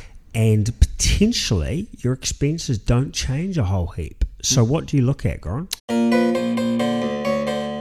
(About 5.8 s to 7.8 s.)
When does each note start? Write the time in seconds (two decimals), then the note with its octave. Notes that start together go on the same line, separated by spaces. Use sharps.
5.89 A#2 A#4
6.12 F3 B4
6.35 A#1 C5
6.57 A#1 C5
6.80 D3 C5
7.02 D2
7.25 D2 C#5
7.47 D3 C5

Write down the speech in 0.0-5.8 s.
and potentially your expenses don't change a whole heap. So what do you look at, Goran?